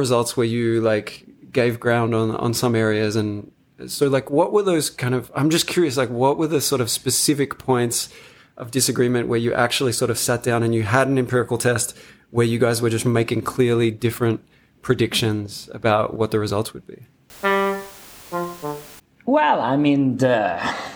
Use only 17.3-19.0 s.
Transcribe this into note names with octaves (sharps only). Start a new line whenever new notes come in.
G3
F3
D3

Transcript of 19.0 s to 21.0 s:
Well, I mean, the,